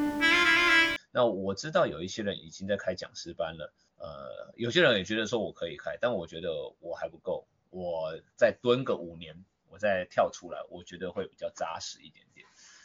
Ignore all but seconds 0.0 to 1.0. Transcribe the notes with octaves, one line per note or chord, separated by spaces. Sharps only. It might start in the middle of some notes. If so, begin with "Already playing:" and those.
Already playing: D4
E4
F4
E4
F4
E4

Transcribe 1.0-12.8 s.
那我知道有一些人已经在开讲师班了，呃，有些人也觉得说我可以开，但我觉得我还不够，我再蹲个五年，我再跳出来，我觉得会比较扎实一点点，